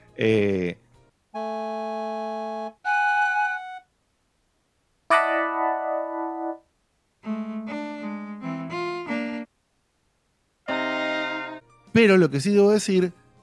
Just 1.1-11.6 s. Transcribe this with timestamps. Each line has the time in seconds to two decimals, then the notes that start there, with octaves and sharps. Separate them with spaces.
1.35 A3 G#5
2.85 F#5 G#5 F#6
5.10 E4 D5 D#5 F#5 A5 B5
7.23 G#3 A3
7.67 D4
8.01 G#3
8.41 E3 C4
8.70 F4
9.07 A#3 D4
10.68 C3 D#4 D#5 F5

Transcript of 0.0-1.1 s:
eh,